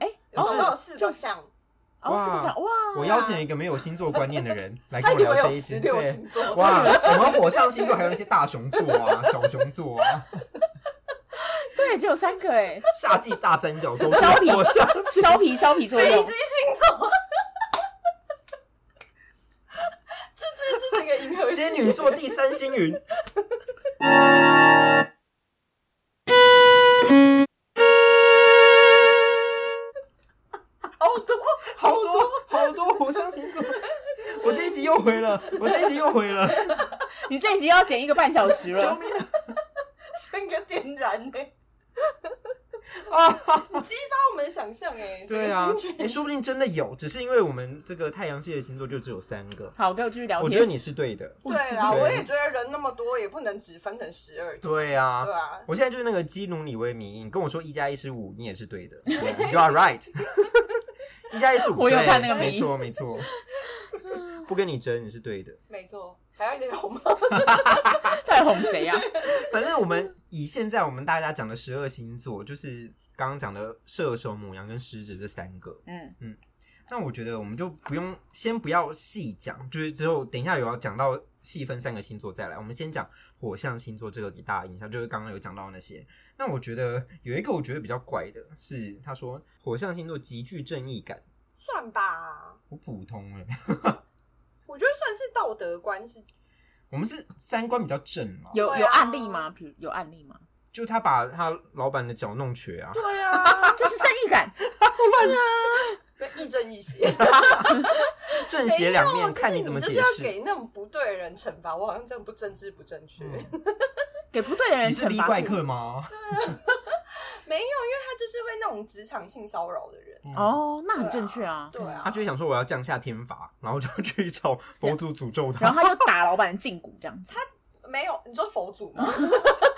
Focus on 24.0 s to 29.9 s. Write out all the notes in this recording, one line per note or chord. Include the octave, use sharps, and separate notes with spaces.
A#2 D#3 C#4 A5 A#5
B4
C#4
A#4 C#5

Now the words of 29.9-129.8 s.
好多好多好多。火象星座。我这一集又回了，我这一集又回了，你这一集要剪一个半小时救了，命啊！像个点燃呢、啊，你激发我们的想象哎、欸，对啊哎，说不定真的有，只是因为我们这个太阳系的星座就只有三个。好，跟我继续聊天。我觉得你是对的，对啊，我也觉得人那么多，也不能只分成十二组。对啊，对啊，我现在就是那个基努里维迷，你跟我说一加一是五，你也是对的，You are right，一加一是五，我有对看那个没错没错，不跟你争，你是对的。没错，还要一点红吗？在哄谁呀？反正我们以现在我们大家讲的十二星座，就是刚刚讲的射手、母羊跟狮子这三个。嗯，那我觉得我们就不用先不要细讲，就是之后等一下有要讲到细分三个星座再来。我们先讲火象星座这个给大家印象，就是刚刚有讲到那些。那我觉得有一个我觉得比较怪的是，他说火象星座极具正义感，算吧，我普通哎、我觉得算是道德观是，我们是三观比较正嘛，有有案例吗？比如有案例吗？就他把他老板的脚弄瘸啊，对啊，这是正义感。跟亦正亦邪。正邪两面，看你怎么解就是你就是要释。给那种不对的人惩罚，我好像真的不政治不正确。给不对的人你是惩罚怪客吗？没有，因为他就是会那种职场性骚扰的人。哦，那很正确啊。对啊，他就想说我要降下天罚，然后就去找佛祖诅咒他。然后他就打老板的胫骨，这样子。没有，你说佛祖吗？